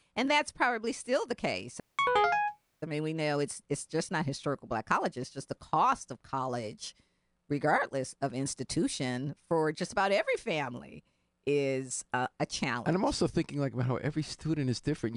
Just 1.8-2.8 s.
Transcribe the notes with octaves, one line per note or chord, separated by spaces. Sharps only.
C#6
B4
G#4
F5
G#5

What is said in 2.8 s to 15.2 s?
I mean, we know it's it's just not historical black colleges, it's just the cost of college, regardless of institution, for just about every family is uh, a challenge. And I'm also thinking like about how every student is different.